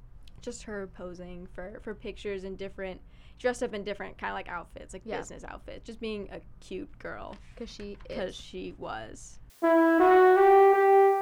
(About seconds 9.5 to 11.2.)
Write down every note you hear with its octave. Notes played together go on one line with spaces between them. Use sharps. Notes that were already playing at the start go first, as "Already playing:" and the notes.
E4
F#4
G4
G4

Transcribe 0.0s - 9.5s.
just her posing for, for pictures in different, dressed up in different kind of like outfits, like Yeah. business outfits, just being a cute girl Because she because is. she was.